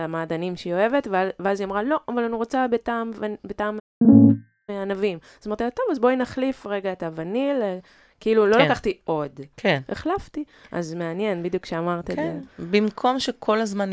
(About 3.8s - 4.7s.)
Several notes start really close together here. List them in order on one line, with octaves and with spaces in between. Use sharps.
A#3 A3 C#4 A2